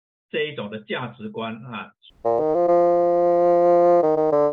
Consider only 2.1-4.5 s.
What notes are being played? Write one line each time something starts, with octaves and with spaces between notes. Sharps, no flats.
A#2
D#3
F3
F3
D#3
D#3
D3